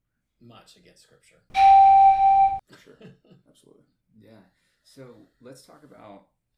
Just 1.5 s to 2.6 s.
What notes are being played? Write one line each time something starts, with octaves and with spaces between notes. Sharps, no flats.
G5